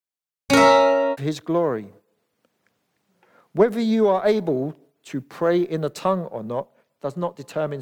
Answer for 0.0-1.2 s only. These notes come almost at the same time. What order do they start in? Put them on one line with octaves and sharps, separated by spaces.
C#4 A#4 E5